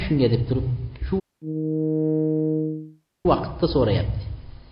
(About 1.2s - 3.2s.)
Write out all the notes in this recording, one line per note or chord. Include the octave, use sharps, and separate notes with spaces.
D#3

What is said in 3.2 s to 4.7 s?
vaqtda so'rayapti.